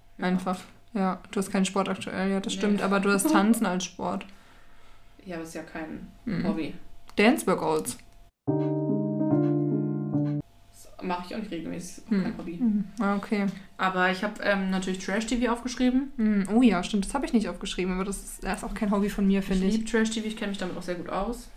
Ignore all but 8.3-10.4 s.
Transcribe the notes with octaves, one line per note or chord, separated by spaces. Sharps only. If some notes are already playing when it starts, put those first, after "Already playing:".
D3 D#4 G4
G#3
D#4
D3 D4 F4
G#3
D3 D4